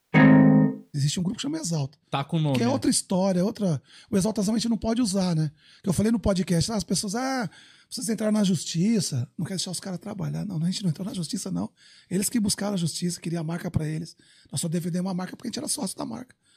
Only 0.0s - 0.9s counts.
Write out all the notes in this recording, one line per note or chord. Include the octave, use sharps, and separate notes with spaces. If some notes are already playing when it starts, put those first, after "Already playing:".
D#3 G#3 A3 C4 D#4 C#5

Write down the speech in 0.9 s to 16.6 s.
Existe um grupo que chama Exalta. tá com o nome. Que é né? outra história, é outra. O Exalta Samba a gente não pode usar, né? Que eu falei no podcast, ah, as pessoas, ah, vocês entraram na justiça, não quer deixar os caras trabalhar. Não, a gente não entrou na justiça, não. Eles que buscaram a justiça, queriam a marca pra eles. Nós só defendemos a marca porque a gente era sócio da marca.